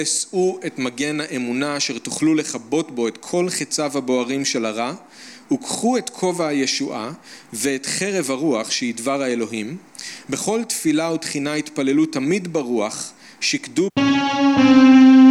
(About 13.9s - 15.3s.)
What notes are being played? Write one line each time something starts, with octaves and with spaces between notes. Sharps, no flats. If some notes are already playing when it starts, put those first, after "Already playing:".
C#4
C4